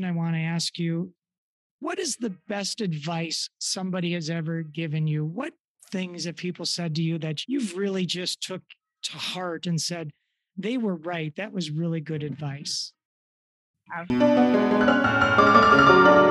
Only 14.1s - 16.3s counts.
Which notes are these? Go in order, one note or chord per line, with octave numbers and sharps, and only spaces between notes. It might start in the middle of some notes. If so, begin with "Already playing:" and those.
Already playing: B2
D4
B3
G#3
G#3
F#6
C#4 F6
A2 F6
A2 F6
G#3 D6
F6
A3 D6
F6
C#3 D6
F6
F#3 D6
D4